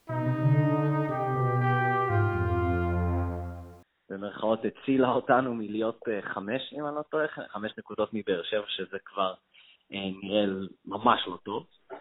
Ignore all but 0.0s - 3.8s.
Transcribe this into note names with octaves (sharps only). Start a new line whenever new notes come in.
B2 D#4
C3
D3
C3 G4
B2
G4
G#2 F4
F2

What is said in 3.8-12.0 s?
במרכאות הצילה אותנו מלהיות חמש, אם אני לא טועה, חמש נקודות מבאר שבע, שזה כבר נראה ממש לא טוב.